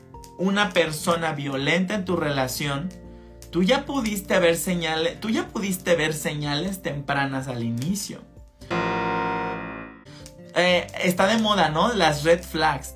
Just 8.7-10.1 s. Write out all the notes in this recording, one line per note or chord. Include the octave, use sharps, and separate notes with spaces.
A1 F3 A#4 C5 F#5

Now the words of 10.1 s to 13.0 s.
Eh, está de moda, ¿no? Las red flags.